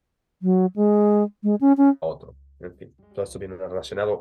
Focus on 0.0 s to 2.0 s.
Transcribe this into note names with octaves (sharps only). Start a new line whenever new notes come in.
F#3
G#3
G#3
C#4
C#4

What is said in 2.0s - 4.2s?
otro. En fin, todo esto viene relacionado